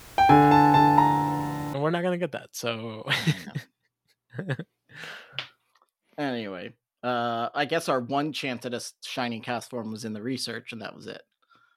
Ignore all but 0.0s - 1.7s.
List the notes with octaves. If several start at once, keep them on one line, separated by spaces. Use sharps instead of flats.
G5
D3 G#5
A5
D3 A5
A#5